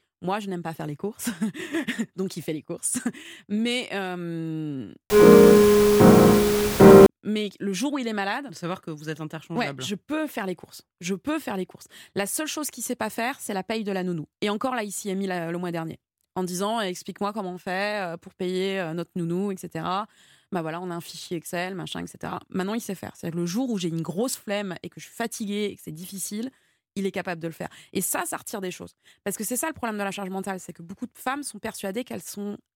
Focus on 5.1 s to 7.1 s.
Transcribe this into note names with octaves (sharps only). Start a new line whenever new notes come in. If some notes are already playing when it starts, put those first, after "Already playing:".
Already playing: G#3
G#2 F3 A#3 D4
A#1 G#2 D#3 F#3
A#1 G#2 D#3 F#3 G3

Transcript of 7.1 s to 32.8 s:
mais le jour où il est malade, De savoir que vous êtes ouais, interchangeable. je peux faire les courses. Je peux faire les courses. La seule chose qu'il sait pas faire, c'est la paye de la nounou. Et encore là, il s'y est mis la- le mois dernier, en disant explique-moi comment on fait euh, pour payer euh, notre nounou, etc. Bah voilà, on a un fichier Excel, machin, etc. Maintenant, il sait faire. C'est-à-dire que le jour où j'ai une grosse flemme et que je suis fatiguée et que c'est difficile, il est capable de le faire. Et ça, ça retire des choses. Parce que c'est ça le problème de la charge mentale, c'est que beaucoup de femmes sont persuadées qu'elles sont